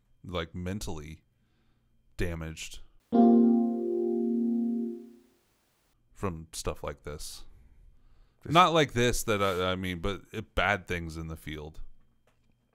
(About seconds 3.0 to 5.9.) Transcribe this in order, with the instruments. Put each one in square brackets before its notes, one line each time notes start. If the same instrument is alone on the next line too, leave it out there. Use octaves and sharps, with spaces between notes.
[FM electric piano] A#3 C4 F4 G4